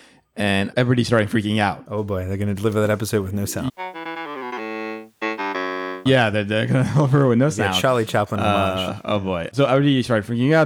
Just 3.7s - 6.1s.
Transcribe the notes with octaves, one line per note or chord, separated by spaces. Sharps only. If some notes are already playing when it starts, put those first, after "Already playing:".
F#3
E3
E3
E3
D3
C3
B2
B2
A2
A2
G2
F#2